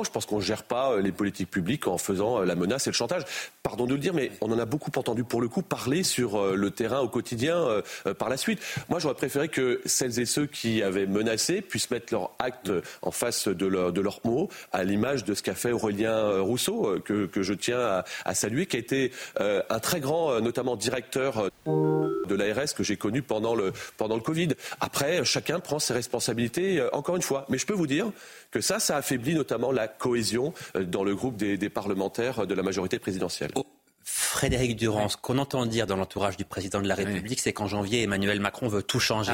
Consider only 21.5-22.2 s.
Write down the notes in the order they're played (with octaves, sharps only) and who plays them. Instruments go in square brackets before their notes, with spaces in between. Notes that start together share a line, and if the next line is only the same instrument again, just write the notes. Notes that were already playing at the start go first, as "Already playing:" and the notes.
[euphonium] D#3 [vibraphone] G4
[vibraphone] F4
E4